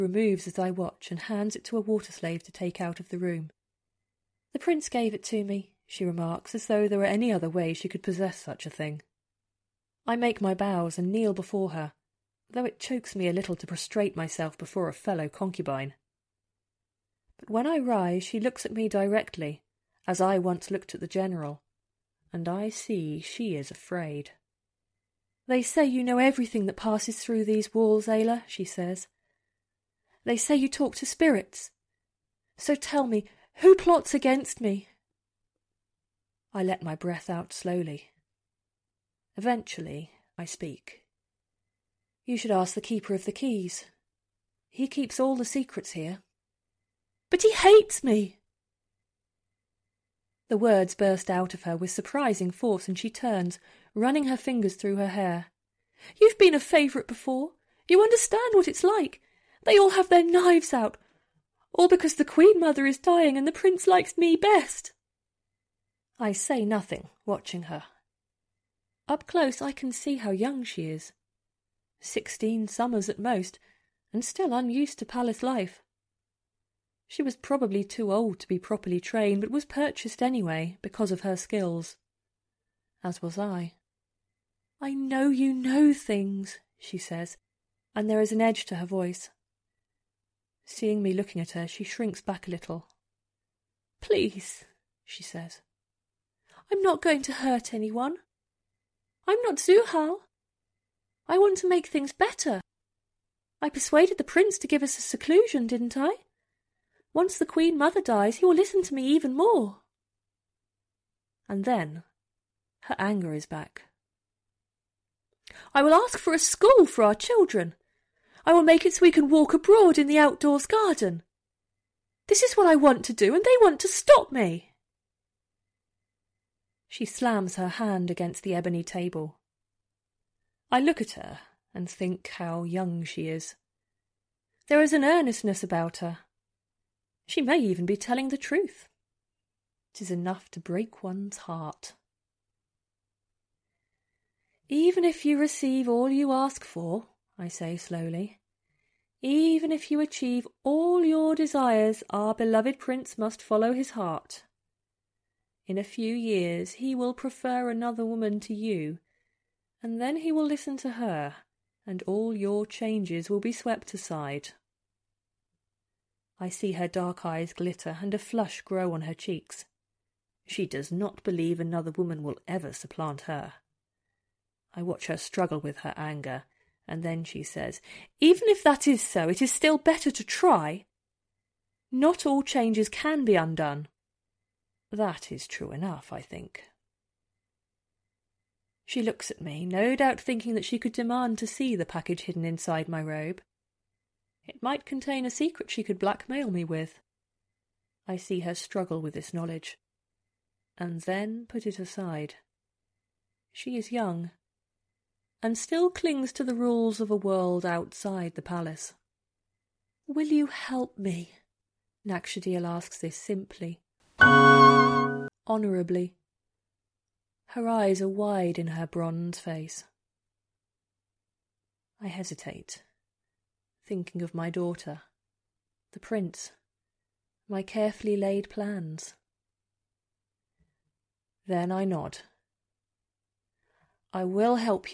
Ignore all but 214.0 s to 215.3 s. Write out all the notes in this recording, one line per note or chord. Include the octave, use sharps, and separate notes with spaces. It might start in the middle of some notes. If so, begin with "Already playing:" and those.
C#3 B3 C#6 F#6